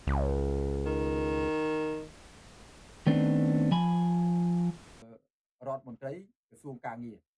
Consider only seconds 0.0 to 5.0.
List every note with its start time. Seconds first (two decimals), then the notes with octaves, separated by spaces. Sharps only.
0.07 C#2
0.86 D#3
3.07 D#3 A3 B3 C4 D4
3.72 F3 G#5 B5